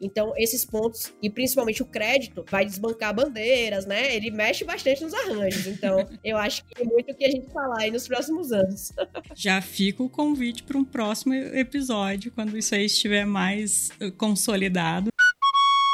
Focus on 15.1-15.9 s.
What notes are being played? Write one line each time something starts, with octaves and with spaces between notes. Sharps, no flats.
F#6
C#6
C#6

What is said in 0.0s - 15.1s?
Então, esses pontos, e principalmente o crédito, vai desbancar bandeiras, né? Ele mexe bastante nos arranjos. Então, eu acho que tem muito o que a gente falar aí nos próximos anos. Já fica o convite para um próximo episódio, quando isso aí estiver mais eh, consolidado,